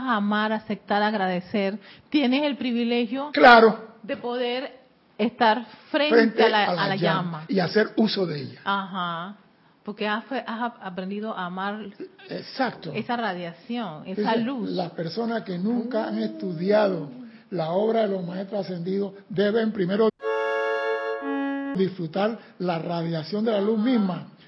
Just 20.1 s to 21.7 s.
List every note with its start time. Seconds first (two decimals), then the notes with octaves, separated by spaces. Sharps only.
20.21 E4 A4 C#5 F5
21.21 C#4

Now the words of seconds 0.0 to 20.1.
a amar, aceptar, agradecer, tienes el privilegio Claro, de poder estar frente, frente a la, a la llama. y hacer uso de ella. Ajá. Porque has, aprendido a amar Exacto. esa radiación, esa luz. Las personas que nunca han estudiado la obra de los maestros ascendidos deben primero